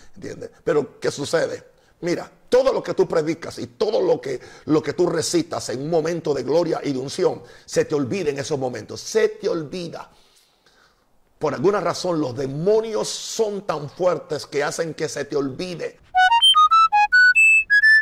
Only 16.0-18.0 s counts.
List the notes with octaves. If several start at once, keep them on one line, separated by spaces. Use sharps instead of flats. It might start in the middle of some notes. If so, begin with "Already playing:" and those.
F#5
A#5
G7
D#6
E6
G#5
F#6
E7
G#6
A6